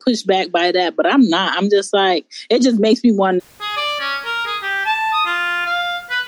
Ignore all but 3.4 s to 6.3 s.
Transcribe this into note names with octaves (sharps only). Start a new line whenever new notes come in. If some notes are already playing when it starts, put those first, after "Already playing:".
G#4
D5
C#4
A#4
G#4
G4
A5
D#6
F4
F5
B4